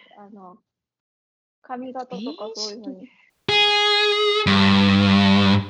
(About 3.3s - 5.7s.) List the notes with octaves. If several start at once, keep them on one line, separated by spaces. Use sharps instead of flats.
G#4
G2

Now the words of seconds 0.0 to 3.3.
あの、髪型とかそういうのに。